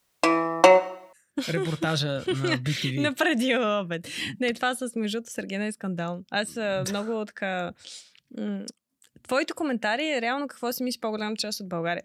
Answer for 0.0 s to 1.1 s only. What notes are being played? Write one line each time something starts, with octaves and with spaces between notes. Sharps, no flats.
E3
F#3